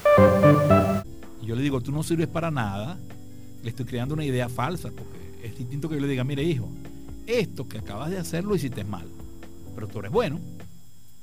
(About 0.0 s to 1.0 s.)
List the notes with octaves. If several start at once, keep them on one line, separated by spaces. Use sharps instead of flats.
D5
G2 C5
D3 D5
G2 E5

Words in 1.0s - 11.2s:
y yo le digo, tú no sirves para nada, le estoy creando una idea falsa, porque es distinto que yo le diga, mire hijo, esto que acabas de hacer lo hiciste mal, pero tú eres bueno.